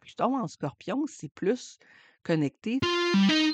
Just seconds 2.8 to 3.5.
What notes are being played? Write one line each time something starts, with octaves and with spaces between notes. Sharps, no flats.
F4
G3
D#4